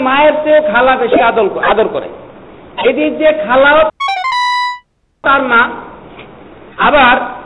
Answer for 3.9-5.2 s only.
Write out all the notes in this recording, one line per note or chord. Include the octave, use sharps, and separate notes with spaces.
C#6
G5
F#5
C6
B5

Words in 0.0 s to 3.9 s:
মায়ের চেয়ে খালা বেশি আদর আদর করে। এদিক দিয়ে খালাও